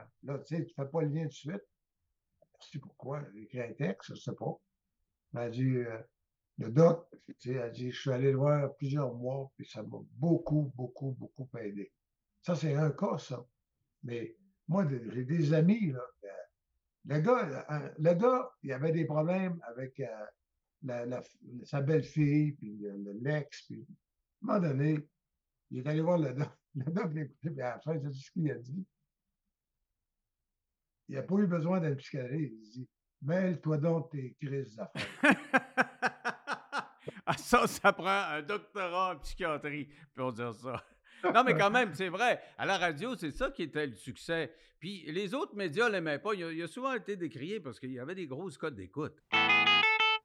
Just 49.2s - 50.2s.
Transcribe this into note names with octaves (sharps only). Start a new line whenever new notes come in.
A2 E3 B3 A4
G#4
G#4
A4
A4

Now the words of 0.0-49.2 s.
Hein. Là, tu sais, tu fais pas le lien tout de suite. Merci pourquoi? J'ai écrit un texte, je sais pas. Elle dit, euh, le doc, tu sais, elle dit, je suis allé le voir plusieurs mois, puis ça m'a beaucoup, beaucoup, beaucoup aidé. Ça, c'est un cas, ça. Mais moi, j'ai des amis, là. Euh, le gars, euh, le gars, il avait des problèmes avec la, sa belle-fille, puis l'ex, puis à un moment donné, il est allé voir le doc. Le doc l'a écouté, puis à la fin, c'est ce qu'il a dit. Il n'a pas eu besoin d'être psychanalyste. Il dit Mêle-toi donc tes crises d'affaires. ah, ça, ça prend un doctorat en psychiatrie pour dire ça. Non, mais quand même, c'est vrai. À la radio, c'est ça qui était le succès. Puis les autres médias ne l'aimaient pas. Il a, souvent été décrié parce qu'il y avait des grosses codes d'écoute.